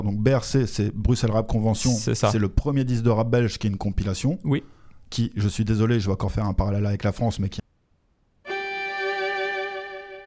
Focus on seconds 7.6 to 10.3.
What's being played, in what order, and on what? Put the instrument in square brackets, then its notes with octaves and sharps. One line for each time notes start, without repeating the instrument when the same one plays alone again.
[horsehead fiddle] G4 D5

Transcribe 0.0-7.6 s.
Donc BRC, c'est Bruxelles Rap Convention. C'est ça. le premier disque de rap belge qui est une compilation. Oui. Qui, je suis désolé, je vais encore faire un parallèle avec la France, mais qui